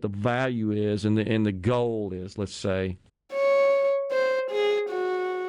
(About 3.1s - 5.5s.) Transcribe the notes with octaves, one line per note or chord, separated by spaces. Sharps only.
C#5
C5
G#4
F#4